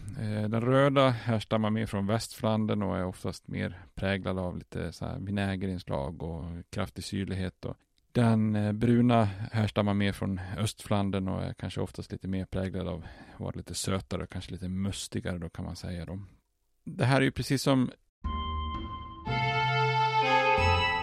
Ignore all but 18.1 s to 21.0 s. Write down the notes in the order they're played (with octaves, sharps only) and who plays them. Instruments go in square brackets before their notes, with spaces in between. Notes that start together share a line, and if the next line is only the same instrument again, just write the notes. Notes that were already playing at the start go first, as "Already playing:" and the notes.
[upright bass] D#2 [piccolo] C6
[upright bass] E4
[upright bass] C3 [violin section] A4 [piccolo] F5
[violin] C4 G#4 [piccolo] D#7
[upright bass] F2 [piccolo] B5 [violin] E6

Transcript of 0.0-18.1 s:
Eh, den röda härstammar mer från västflandern och är oftast mer präglad av lite så här vinägerinslag och kraftig syrlighet. Då. Den eh, bruna härstammar mer från östflandern och är kanske oftast lite mer präglad av att vara lite sötare och kanske lite mustigare då kan man säga då. Det här är ju precis som